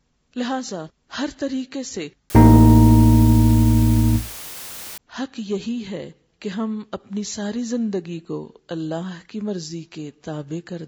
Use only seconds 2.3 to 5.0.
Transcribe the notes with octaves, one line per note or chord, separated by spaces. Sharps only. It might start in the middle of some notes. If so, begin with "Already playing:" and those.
A1 A2 A#3 D#4 A#5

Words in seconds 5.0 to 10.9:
حق یہی ہے کہ ہم اپنی ساری زندگی کو اللہ کی مرضی کے تابع کر